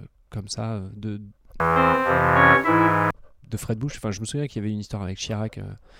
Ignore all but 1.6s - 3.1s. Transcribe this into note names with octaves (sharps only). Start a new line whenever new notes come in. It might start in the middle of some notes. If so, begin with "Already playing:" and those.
Already playing: E2 E3
C4 C5
F2 C3 E3
C#4 C#5
G#2 E3 E4 E5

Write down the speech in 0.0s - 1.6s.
comme ça, de,